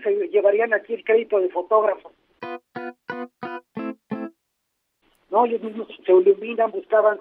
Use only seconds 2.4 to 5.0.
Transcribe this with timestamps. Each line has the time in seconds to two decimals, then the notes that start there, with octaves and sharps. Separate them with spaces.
2.43 B3 F4 B4
2.76 B3 F4 B4
3.10 B3 F4 B4
3.43 B3 F4 B4
3.77 A3 C4 E4
4.11 A3 C4 E4